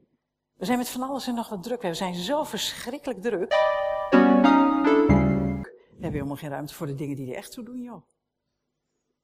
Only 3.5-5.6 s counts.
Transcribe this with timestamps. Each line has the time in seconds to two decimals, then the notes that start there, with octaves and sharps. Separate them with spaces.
3.51 D5 D#5 G5 B5 D6
4.12 G3 B3 C#4 F#4 C#5 D5
4.44 C#4 D#4 F5 A#5 D#6 F6
4.84 D4 E4 A4
5.09 D2 C#3 G3 C#4 C7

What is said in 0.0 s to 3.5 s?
We zijn met van alles en nog wat druk. We zijn zo verschrikkelijk druk.